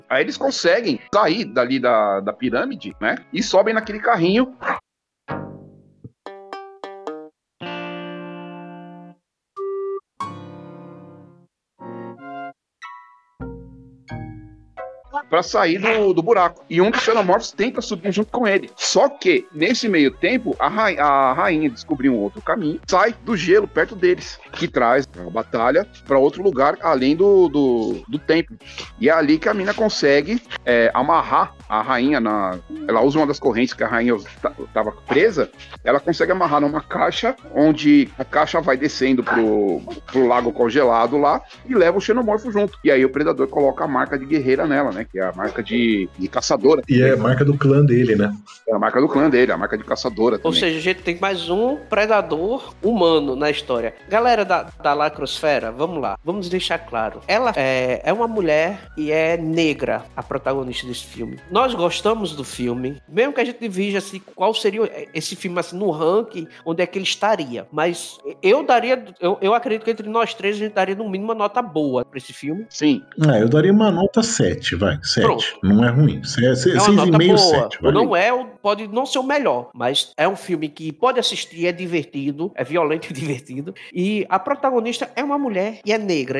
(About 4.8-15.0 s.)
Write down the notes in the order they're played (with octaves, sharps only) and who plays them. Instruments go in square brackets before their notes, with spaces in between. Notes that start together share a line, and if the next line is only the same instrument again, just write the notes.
[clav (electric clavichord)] G1 C3 D#3 A#3 C#4 G#5
[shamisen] G3
G4
G3
D#3
[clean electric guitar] F3 D4
[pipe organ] G4
[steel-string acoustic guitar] G#2 D4 B4 [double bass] C#3 F3 [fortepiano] C#6
[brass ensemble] A#2 F#3 C4 C#4 D#4 A#5
C#3 C5 F5
[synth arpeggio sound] B5 C#6 E6 A#6 B6
A#1 C3 C4 A#4
G#1 A#2 D#4 G5 G#6 C#7
C5 C#5 E5 F#5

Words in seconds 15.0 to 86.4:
para sair do, do buraco. E um dos xenomorfos tenta subir junto com ele. Só que, nesse meio tempo, a, ra a rainha descobriu um outro caminho, sai do gelo perto deles, que traz a batalha para outro lugar além do, do, do templo. E é ali que a mina consegue é, amarrar a rainha na. Ela usa uma das correntes que a rainha estava presa, ela consegue amarrar numa caixa, onde a caixa vai descendo pro, pro lago congelado lá e leva o xenomorfo junto. E aí o predador coloca a marca de guerreira nela, né? Que é a marca de, de caçadora. E é a marca do clã dele, né? É a marca do clã dele, a marca de caçadora. Ou seja, a gente tem mais um predador humano na história. Galera da, da Lacrosfera, vamos lá. Vamos deixar claro. Ela é, é uma mulher e é negra, a protagonista desse filme. Nós gostamos do filme, mesmo que a gente veja assim, qual seria esse filme assim, no ranking, onde é que ele estaria. Mas eu daria, eu, eu acredito que entre nós três a gente daria no mínimo uma nota boa para esse filme. Sim. É, eu daria uma nota 7, vai. 7. Pronto. Não é ruim. 6,5, 7. Não é, pode não ser o melhor, mas é um filme que pode assistir, é divertido, é violento e divertido. E a protagonista é uma mulher e é negra.